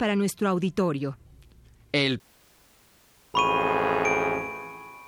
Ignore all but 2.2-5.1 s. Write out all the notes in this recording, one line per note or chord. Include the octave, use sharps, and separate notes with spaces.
A1 F2 G#4 B5 C#6 D#7
D7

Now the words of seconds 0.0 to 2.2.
para nuestro auditorio. El